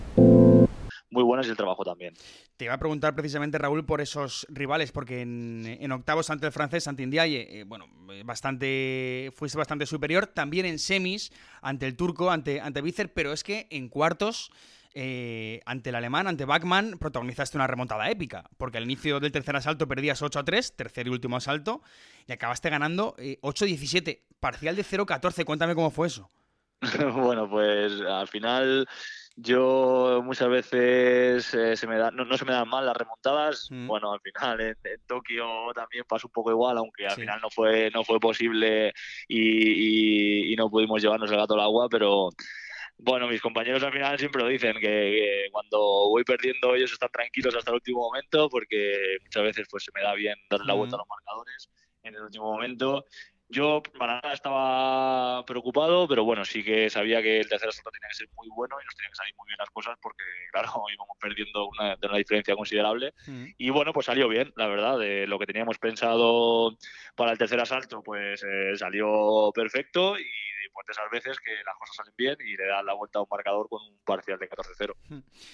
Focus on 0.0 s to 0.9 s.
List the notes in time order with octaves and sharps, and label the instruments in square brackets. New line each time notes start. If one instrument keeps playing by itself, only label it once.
[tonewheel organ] A#2 F3 A3 B3 C4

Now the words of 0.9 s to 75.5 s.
muy buenas y el trabajo también. Te iba a preguntar precisamente Raúl por esos rivales porque en, octavos ante el francés ante Indiaye eh, bueno bastante fuiste bastante superior. También en semis ante el turco ante ante Vícer pero es que en cuartos eh, ante el alemán, ante Bachmann, protagonizaste una remontada épica, porque al inicio del tercer asalto perdías 8 a 3, tercer y último asalto, y acabaste ganando 8 a 17, parcial de 0 a 14. Cuéntame cómo fue eso. bueno, pues al final yo muchas veces eh, se me da, no, se me dan mal las remontadas. Mm. Bueno, al final en, Tokio también pasó un poco igual, aunque al final no fue, no fue posible y, y, no pudimos llevarnos el gato al agua, pero bueno, mis compañeros al final siempre lo dicen, que, cuando voy perdiendo ellos están tranquilos hasta el último momento, porque muchas veces pues se me da bien darle la vuelta a los marcadores en el último momento. Yo para nada estaba preocupado, pero bueno, sí que sabía que el tercer asalto tenía que ser muy bueno y nos tenían que salir muy bien las cosas porque, claro, íbamos perdiendo una, de una diferencia considerable. Y bueno, pues salió bien, la verdad. De lo que teníamos pensado para el tercer asalto, pues eh, salió perfecto y pues esas veces que las cosas salen bien y le dan la vuelta a un marcador con un parcial de 14-0. Hmm.